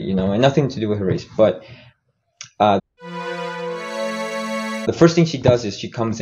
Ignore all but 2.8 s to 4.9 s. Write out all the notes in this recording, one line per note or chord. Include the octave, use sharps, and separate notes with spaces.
F3 B4
A3 C#5 B6 C#7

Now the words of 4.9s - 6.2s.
the first thing she does is she comes